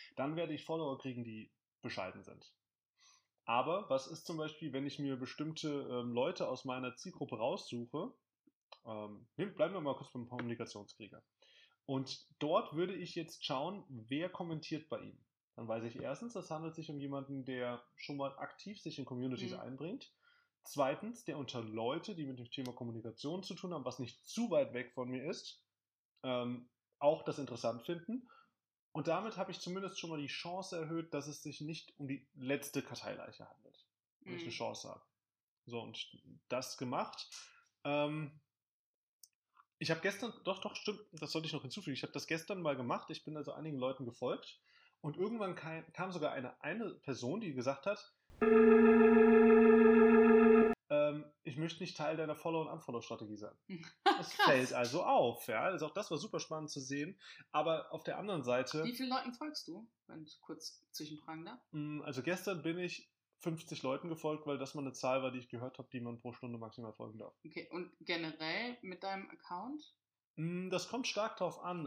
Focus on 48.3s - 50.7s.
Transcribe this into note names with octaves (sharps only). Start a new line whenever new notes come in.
A#3 G#4 A4